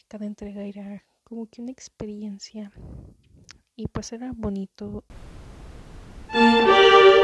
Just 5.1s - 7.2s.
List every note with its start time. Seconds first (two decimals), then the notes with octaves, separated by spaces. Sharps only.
6.31 A#3 A5
6.63 G4 A#4 D5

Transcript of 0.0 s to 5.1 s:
cada entrega era como que una experiencia y pues era bonito